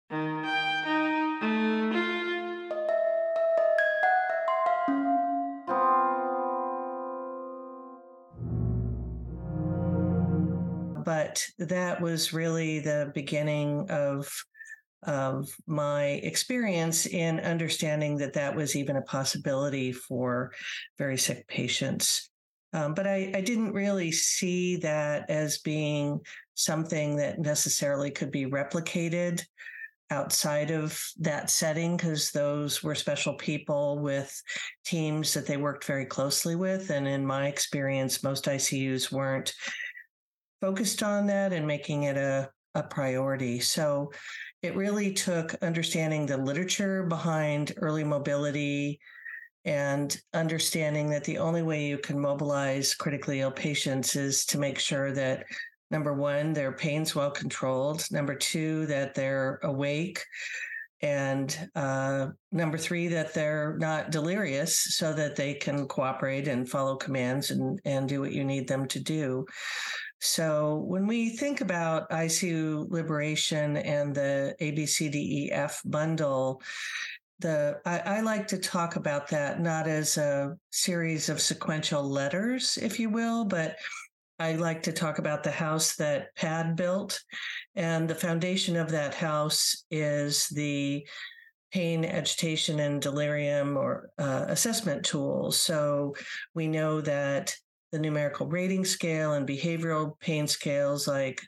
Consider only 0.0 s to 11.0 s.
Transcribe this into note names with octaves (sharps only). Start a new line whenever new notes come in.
D#3
G5
D#4
A3
F4
D#5
E5
E5
D#5
G#6
F#5
E5
C6
F5
C#4
B3 C4 F4
B1 E2 A#2
F#1 B2 D#3 F3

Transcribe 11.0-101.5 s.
but that was really the beginning of of my experience in understanding that that was even a possibility for very sick patients. Um, but I, I, didn't really see that as being something that necessarily could be replicated outside of that setting because those were special people with teams that they worked very closely with. And in my experience, most ICUs weren't focused on that and making it a, a priority. So it really took understanding the literature behind early mobility and understanding that the only way you can mobilize critically ill patients is to make sure that number one, their pain's well controlled, number two, that they're awake. And uh, number three, that they're not delirious so that they can cooperate and follow commands and, and do what you need them to do. So when we think about ICU liberation and the ABCDEF bundle, the I, I, like to talk about that not as a series of sequential letters, if you will, but I like to talk about the house that Pad built. And the foundation of that house is the pain, agitation, and delirium or uh, assessment tools. So we know that the numerical rating scale and behavioral pain scales like